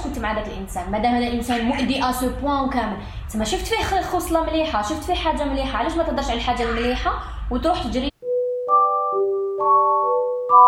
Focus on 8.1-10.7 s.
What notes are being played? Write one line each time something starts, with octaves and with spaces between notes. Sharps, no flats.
B4
D5 G5 D6
G4
D5 A5 C#6
B4
F#5 B5 D6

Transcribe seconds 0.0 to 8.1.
كنت مع ذاك الإنسان؟ ما دام هذا الإنسان مؤذي à ce point وكامل تما شفت فيه خصلة مليحة شفت فيه حاجة مليحة علاش ما تهضرش على الحاجة المليحة وتروح تجري